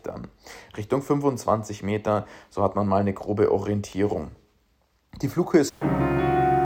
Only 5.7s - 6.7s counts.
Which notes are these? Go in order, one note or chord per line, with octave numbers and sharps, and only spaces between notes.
C#2 C3 D#3 F#3 D#4
F4
F#4
F#4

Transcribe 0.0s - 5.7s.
dann Richtung 25 Meter. So hat man mal eine grobe Orientierung. Die Flughöhe ist